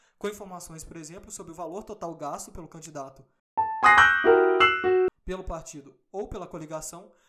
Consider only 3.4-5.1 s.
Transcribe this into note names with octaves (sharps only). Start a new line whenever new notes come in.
A5
G#5 C6 D#6 F#6 A#6 C7
C#6 D6 E6 F#6 G6 A#6
E4 F#4 G4 A#4
E6 F#6 C7 E7 F#7
F#4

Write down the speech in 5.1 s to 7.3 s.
pelo partido ou pela coligação